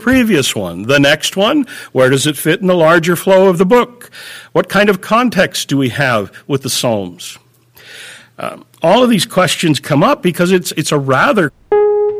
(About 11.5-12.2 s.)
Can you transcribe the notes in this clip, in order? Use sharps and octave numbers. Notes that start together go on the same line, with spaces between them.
G#4